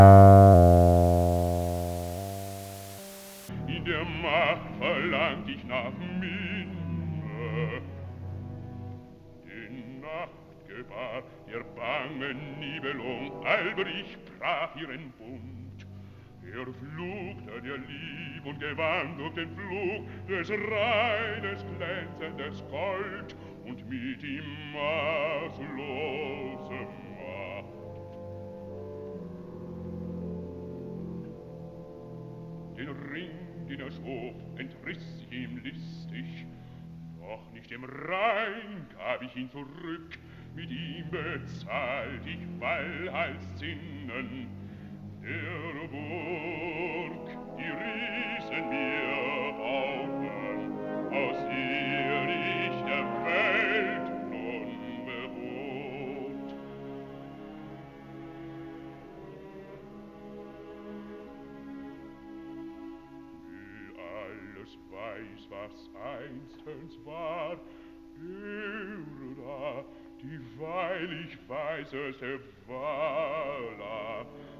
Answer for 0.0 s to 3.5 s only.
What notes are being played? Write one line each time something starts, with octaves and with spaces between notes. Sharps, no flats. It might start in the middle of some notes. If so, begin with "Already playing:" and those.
Already playing: G2
F2
G2
G3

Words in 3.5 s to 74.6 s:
in der Macht verlangt ich nach Minne. Die Nacht gebar der bangen Nibelung, Alberich brach ihren Bund. Er flugte der Lieb und gewann durch den Flug des reines glänzendes Gold und mit ihm maßlose Den Ring, den er schob, entriss ich ihm listig. Doch nicht im Rhein gab ich ihn zurück, mit ihm bezahlt ich Wallhalszinnen. Der Burg, die Riesen mir was einstens war, Irda, die weilig weiseste Wala,